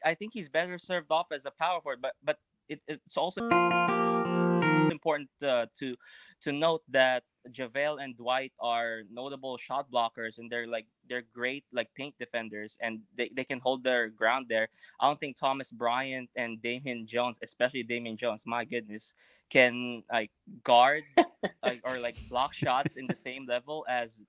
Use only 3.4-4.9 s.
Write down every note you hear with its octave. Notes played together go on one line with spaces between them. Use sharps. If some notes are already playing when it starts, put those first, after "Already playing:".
Already playing: A#3
F3 F4
F4
A#3 G4
F3
D#3 A#4